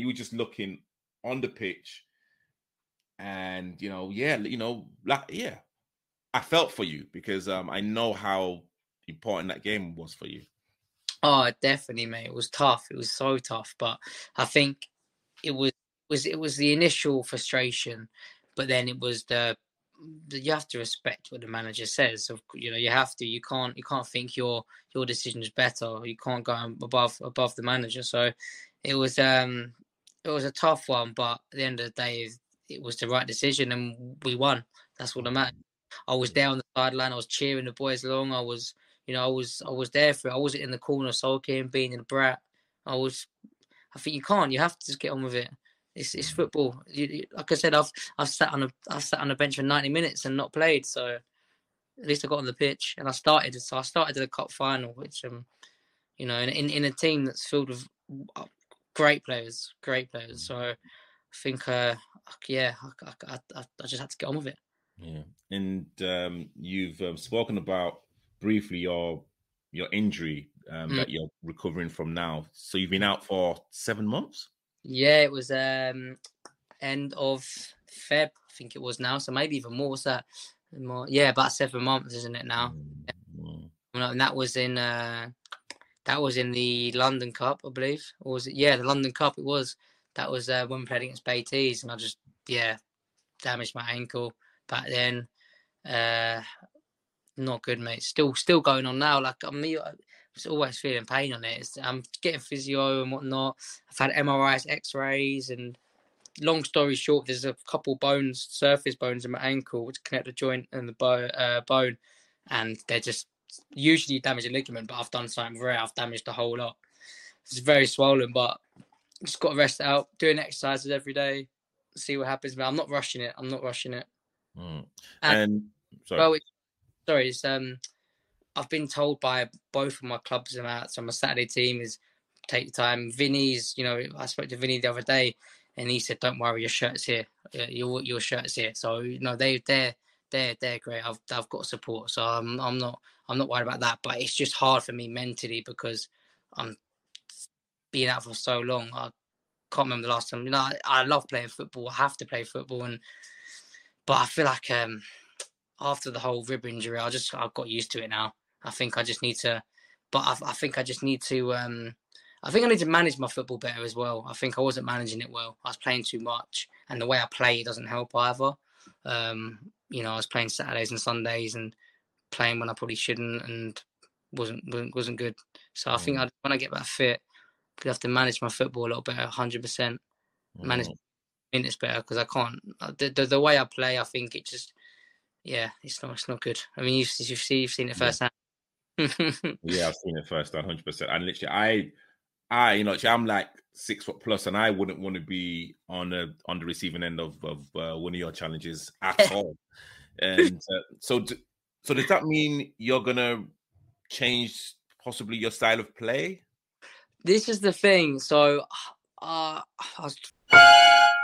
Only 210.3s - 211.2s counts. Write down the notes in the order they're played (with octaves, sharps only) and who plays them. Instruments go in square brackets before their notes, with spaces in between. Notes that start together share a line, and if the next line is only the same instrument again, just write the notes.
[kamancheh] F5 [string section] G#5 F#6 [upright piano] F6 C#7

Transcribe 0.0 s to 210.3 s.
you were just looking on the pitch and you know yeah you know like yeah i felt for you because um i know how important that game was for you. Oh definitely mate. It was tough. It was so tough but i think it was was it was the initial frustration but then it was the you have to respect what the manager says. You know, you have to. You can't. You can't think your your decision is better. You can't go above above the manager. So, it was um it was a tough one, but at the end of the day, it was the right decision, and we won. That's what I meant. I was there on the sideline. I was cheering the boys along. I was, you know, I was I was there for it. I wasn't in the corner sulking, being a brat. I was. I think you can't. You have to just get on with it. It's it's football. You, you, like I said, I've I've sat on a I've sat on a bench for ninety minutes and not played. So at least I got on the pitch and I started. So I started the cup final, which um, you know, in in, in a team that's filled with great players, great players. So I think, uh, yeah, I, I, I, I just had to get on with it. Yeah, and um, you've um, spoken about briefly your your injury um, mm. that you're recovering from now. So you've been out for seven months. Yeah, it was um end of Feb, I think it was now. So maybe even more. What's that? More, yeah, about seven months, isn't it now? Mm. And that was in uh that was in the London Cup, I believe. Or was it? Yeah, the London Cup. It was. That was uh, when we played against BTS, and I just yeah damaged my ankle back then. Uh, not good, mate. Still, still going on now. Like I'm, I'm always feeling pain on it. It's, I'm getting physio and whatnot. I've had MRIs, X-rays, and long story short, there's a couple bones, surface bones in my ankle, which connect the joint and the bo- uh, bone, and they're just usually damage a ligament, but I've done something rare. I've damaged the whole lot. It's very swollen, but just got to rest it out. Doing exercises every day, see what happens. But I'm not rushing it. I'm not rushing it. Mm. And, and, sorry. Well, it's, sorry, it's um, I've been told by both of my clubs about so my Saturday team is take the time. Vinny's, you know, I spoke to Vinny the other day, and he said, "Don't worry, your shirt's here. Your your shirt's here." So you know they they're they're they're great. I've I've got support, so I'm I'm not I'm not worried about that. But it's just hard for me mentally because I'm being out for so long. I can't remember the last time. You know, I, I love playing football. I have to play football, and but I feel like um after the whole rib injury, I just I've got used to it now. I think I just need to, but I, I think I just need to. um I think I need to manage my football better as well. I think I wasn't managing it well. I was playing too much, and the way I play doesn't help either. Um, you know, I was playing Saturdays and Sundays and playing when I probably shouldn't, and wasn't wasn't, wasn't good. So I think mm. I, when I get back fit, I have to manage my football a little better, hundred percent. Manage mm. minutes better because I can't. Uh, the, the, the way I play, I think it just, yeah, it's not it's not good. I mean, you've you've seen you've seen it firsthand. yeah, I've seen it first, hundred percent. And literally, I, I, you know, I'm like six foot plus, and I wouldn't want to be on a on the receiving end of of uh, one of your challenges at all. And uh, so, so does that mean you're gonna change possibly your style of play? This is the thing. So, uh, I,